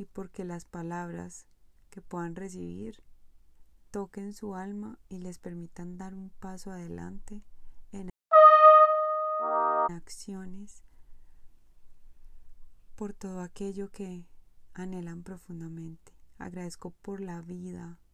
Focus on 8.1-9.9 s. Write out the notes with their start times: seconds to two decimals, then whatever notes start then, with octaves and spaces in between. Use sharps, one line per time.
8.33 D#5
8.87 D#5
9.41 A#3 D#4 G4